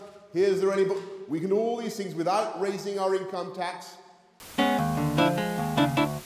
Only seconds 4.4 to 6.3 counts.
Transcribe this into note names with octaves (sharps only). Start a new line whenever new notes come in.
G#3 B3 C#4
D#2
D3
F3 D4 E4
G#3
D#2
C#3 D4 E4
D2 D4 E4